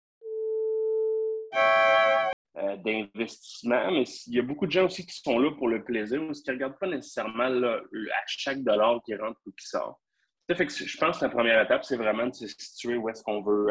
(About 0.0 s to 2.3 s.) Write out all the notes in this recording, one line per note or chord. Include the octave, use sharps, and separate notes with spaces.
A4
C#5 E5 G5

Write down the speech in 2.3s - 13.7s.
euh, d'investissement, mais il y a beaucoup de gens aussi qui sont là pour le plaisir ou qui ne regardent pas nécessairement à chaque dollar qui rentre ou qui sort je pense que la première étape, c'est vraiment de se situer où est-ce qu'on veut